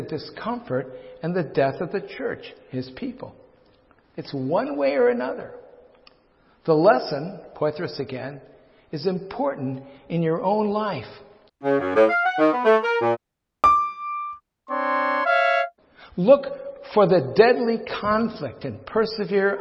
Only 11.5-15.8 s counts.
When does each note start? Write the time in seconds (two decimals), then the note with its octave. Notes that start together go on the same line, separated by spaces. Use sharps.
11.63 C#3
11.79 F#2
11.95 A2
12.09 F5
12.24 F#5
12.38 D#3
12.52 B3
12.65 A3
12.83 A#4
13.01 A#2
13.64 D6
14.70 C4 D4 C#5 C6
15.26 C#5 E5 F5